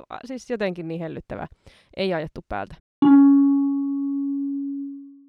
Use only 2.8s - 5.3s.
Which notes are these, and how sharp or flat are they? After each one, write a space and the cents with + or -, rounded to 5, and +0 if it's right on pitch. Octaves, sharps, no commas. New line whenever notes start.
C#4 +10